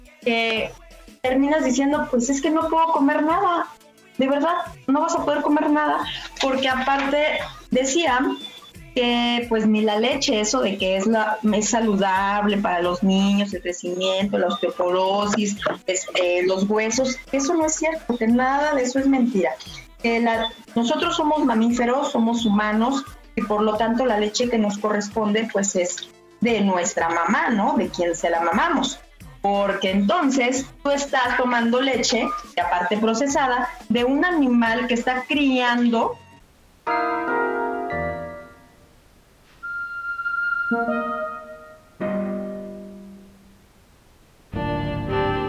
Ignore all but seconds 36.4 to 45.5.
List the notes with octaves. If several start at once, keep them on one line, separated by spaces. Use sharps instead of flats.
A#3 D#4 E4 D#6 F6 C7
C4 F#4 G#4 A#4
E2 D5 B6
F6
A#3
D#5
G3 B3 F4 D#5
D1 G#1 A#2 D4
C4 D4 G4